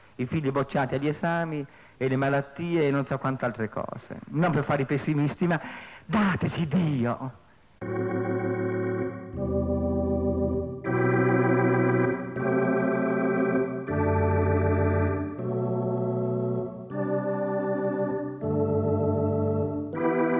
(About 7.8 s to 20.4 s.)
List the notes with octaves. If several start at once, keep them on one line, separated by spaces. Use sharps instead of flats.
A2 F#3 C4 F#4
E2 C3 G3
B2 F#3 C4 E4 G4
C3 F#3 A3 C4 G4
F#2 D3 A3 D4 G4
B2 F#3 A3
C3 G3 D4
G2 D3 A3
E3 B3 E4 G4